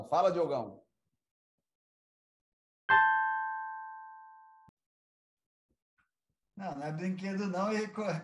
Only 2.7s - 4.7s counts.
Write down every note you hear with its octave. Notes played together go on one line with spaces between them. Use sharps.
A5 C6 G6